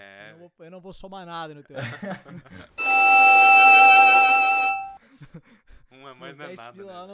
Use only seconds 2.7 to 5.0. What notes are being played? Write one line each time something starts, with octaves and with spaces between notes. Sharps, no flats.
G5 E6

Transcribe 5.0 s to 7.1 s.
Um a mais não é 10 nada, pila lá né?